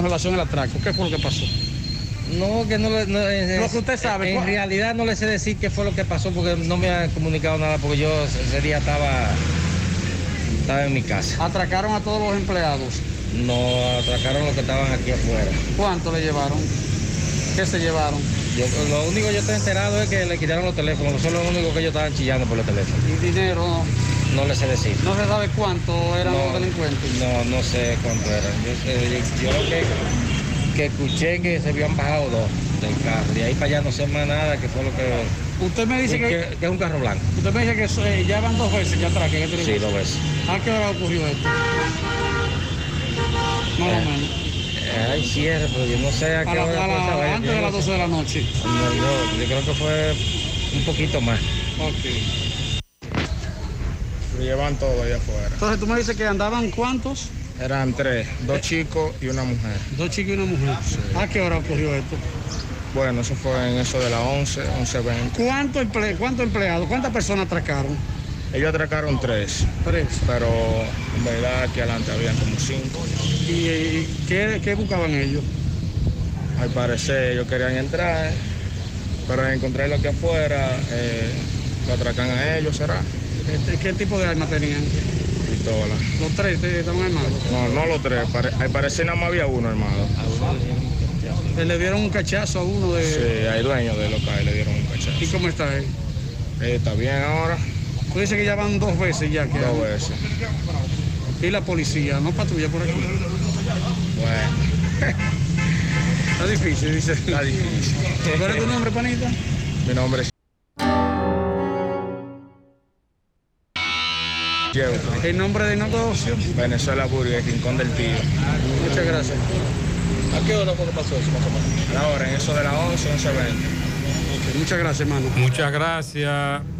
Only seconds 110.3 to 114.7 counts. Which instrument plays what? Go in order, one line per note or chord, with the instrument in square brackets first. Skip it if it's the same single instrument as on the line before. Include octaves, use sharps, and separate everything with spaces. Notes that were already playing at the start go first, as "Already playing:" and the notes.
[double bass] E2 [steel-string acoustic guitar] G2 B2 G3 [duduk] D4
[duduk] F#3
[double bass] C#4
[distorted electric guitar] E4 F#5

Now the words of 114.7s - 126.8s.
Diego. El nombre del negocio. Venezuela Burger, Rincón del Tío. Muchas gracias. ¿A qué hora fue que pasó eso, más o menos? Ahora, en eso de las 11, 11.20. Muchas gracias, hermano. Muchas gracias.